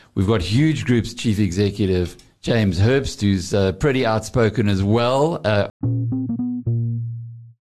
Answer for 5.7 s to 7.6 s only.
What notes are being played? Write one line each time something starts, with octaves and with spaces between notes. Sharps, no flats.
A#2 C#4
C4
A#3
B3
A#2 A#3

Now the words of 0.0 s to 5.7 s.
We've got Huge Group's chief executive James Herbst, who's uh, pretty outspoken as well uh,